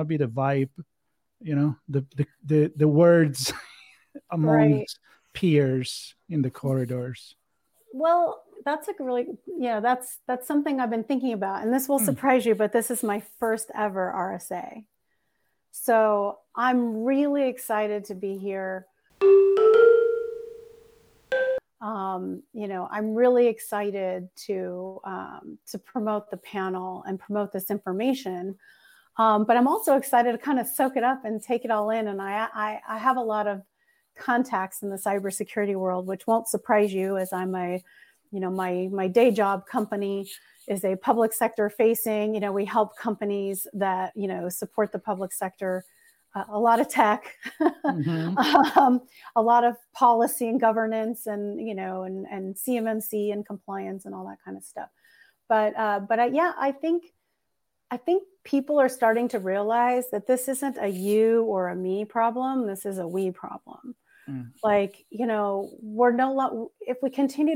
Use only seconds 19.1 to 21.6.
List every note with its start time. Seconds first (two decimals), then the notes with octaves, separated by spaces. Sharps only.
19.21 G4
19.57 A4
19.74 A#4
21.32 C5